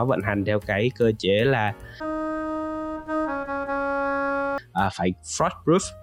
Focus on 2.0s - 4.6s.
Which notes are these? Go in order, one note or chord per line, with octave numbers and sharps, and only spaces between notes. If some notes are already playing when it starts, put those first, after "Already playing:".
Already playing: D#4
D#4
C#4
C#4
C#4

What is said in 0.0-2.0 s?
vận hành theo cái cơ chế là